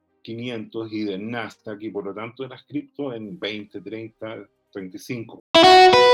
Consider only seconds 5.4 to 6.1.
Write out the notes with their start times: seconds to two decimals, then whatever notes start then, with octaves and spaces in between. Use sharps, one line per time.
5.55 E4
5.64 F#4
5.94 B4